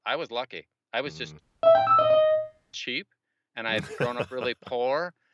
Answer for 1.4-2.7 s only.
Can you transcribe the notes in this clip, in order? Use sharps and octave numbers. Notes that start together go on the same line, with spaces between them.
E5
G5
E6
D#5
D#5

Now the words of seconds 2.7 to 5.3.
cheap, and I had grown up really poor.